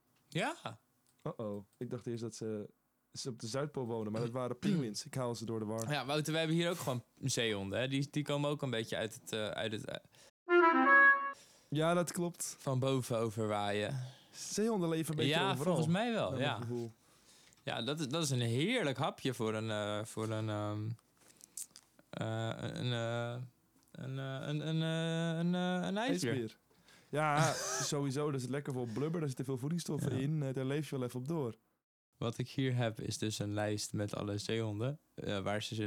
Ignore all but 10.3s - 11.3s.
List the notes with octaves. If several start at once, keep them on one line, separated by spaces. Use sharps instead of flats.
F4
E4
C4
C#5